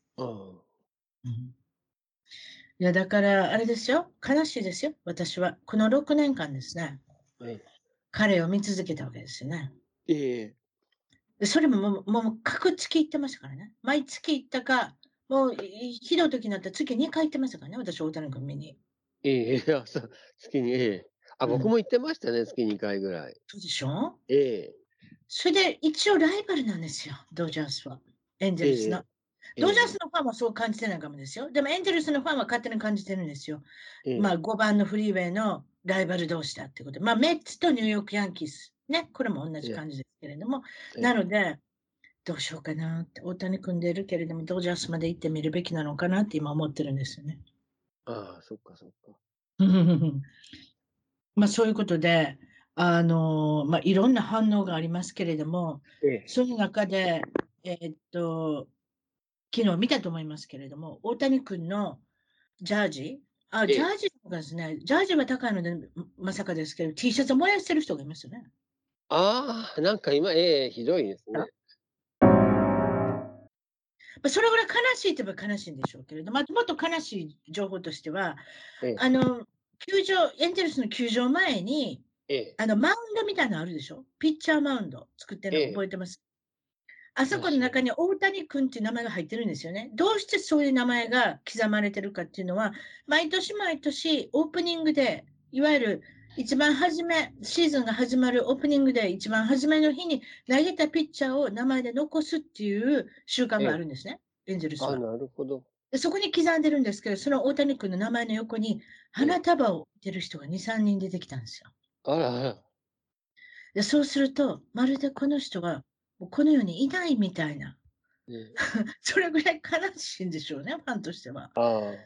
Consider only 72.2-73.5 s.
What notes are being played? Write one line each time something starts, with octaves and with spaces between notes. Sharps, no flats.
A#1 G#2 G3 C4 F#4 C#5